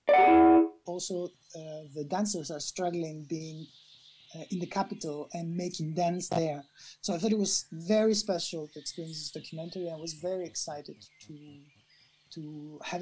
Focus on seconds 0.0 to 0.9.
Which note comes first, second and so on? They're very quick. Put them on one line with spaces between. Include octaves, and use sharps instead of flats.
D5 F#5 G4 G#4 E4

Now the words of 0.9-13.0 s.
also uh, the dancers are struggling being uh, in the capital and making dance there. So I thought it was very special to experience this documentary. I was very excited to to have